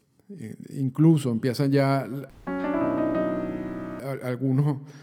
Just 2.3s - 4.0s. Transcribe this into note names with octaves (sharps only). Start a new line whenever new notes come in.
F#3 C#4
D4
E4
B2 D#4
D#4
F#3 D#4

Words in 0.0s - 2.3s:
Eh, incluso empiezan ya